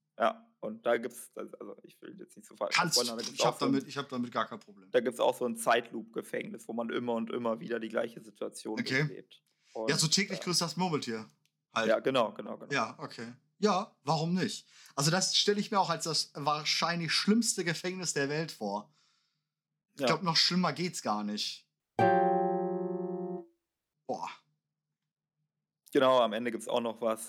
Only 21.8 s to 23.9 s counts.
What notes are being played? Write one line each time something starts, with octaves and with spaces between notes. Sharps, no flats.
F3 F#3 G4 G5